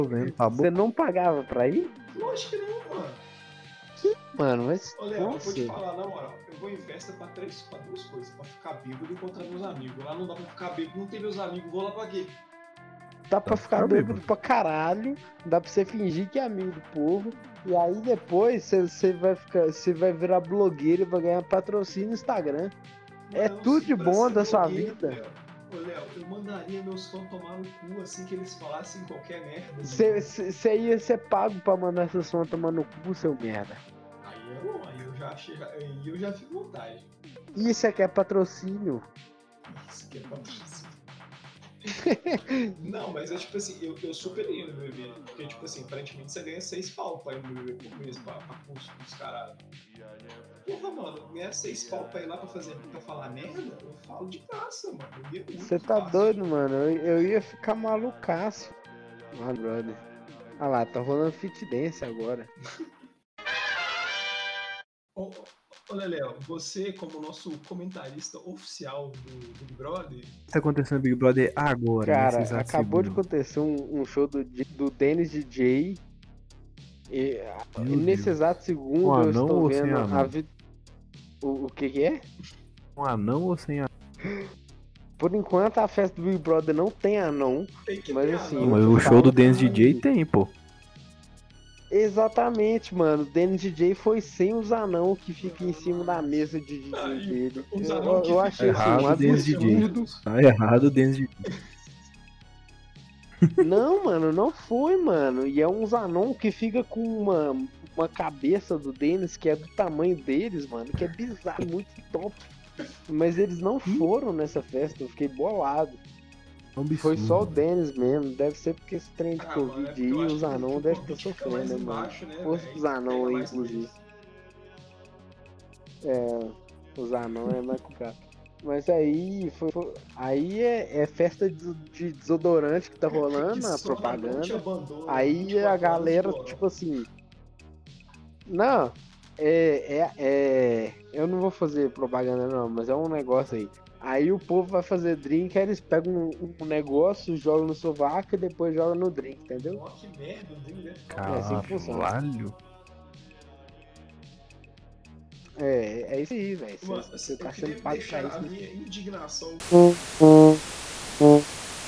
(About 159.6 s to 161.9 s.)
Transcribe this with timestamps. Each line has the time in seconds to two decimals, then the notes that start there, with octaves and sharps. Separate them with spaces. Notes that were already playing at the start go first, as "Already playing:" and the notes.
159.72 F3
160.21 D#3
161.20 D3